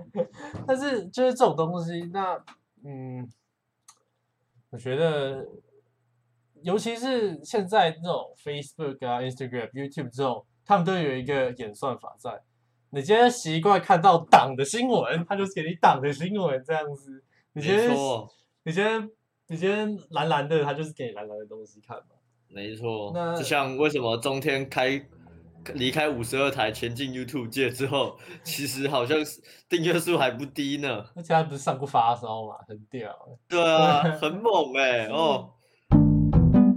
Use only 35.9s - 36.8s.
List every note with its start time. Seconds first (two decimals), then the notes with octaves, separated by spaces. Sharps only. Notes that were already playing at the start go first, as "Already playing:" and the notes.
35.91 G1 D#3 A3 D4
36.33 G1 D#2 B2 E3
36.54 G3 G#3 B3